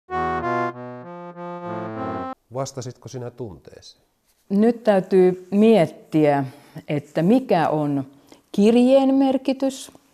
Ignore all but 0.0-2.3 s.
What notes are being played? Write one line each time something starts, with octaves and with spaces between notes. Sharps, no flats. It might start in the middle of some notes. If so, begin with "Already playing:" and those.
E2 F#4
B2 F4
B2
F3
F3
A2
F#2 C4